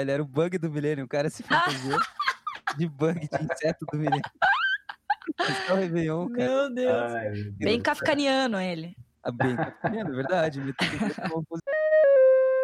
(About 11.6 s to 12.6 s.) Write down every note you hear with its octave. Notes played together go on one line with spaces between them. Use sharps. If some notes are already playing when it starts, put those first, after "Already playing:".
C#5
D#5
D#5
C#5
C5